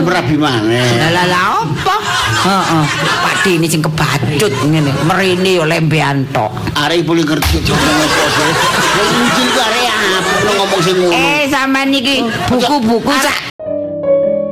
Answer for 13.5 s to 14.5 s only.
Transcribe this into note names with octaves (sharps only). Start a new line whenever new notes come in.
D#5
G2 D5
E3 D5
G2 C#5
G#3 D5